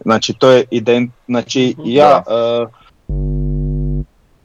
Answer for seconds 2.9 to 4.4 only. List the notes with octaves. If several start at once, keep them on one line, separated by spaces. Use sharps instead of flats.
G1